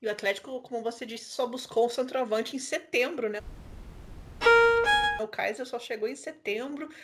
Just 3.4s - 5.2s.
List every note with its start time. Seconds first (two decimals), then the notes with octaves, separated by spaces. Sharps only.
4.41 A#4
4.86 G#5